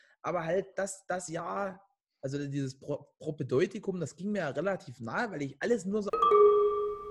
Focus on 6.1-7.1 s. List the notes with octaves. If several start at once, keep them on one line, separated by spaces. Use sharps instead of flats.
A#4
D6
G#4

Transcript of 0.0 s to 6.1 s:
aber halt das, das Jahr also dieses Pro Propedeutikum, das ging mir ja relativ nahe, weil ich alles nur so